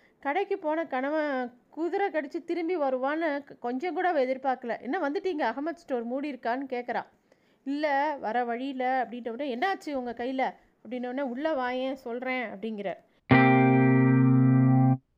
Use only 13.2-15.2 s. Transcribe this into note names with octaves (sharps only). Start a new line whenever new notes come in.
C3 A#3 C4 G4